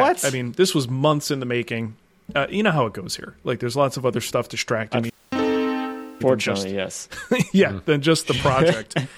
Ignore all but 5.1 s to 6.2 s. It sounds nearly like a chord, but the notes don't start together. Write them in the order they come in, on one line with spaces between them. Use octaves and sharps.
C4 D#4 A4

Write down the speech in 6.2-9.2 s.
than just- Unfortunately, yes. yeah, than just the project.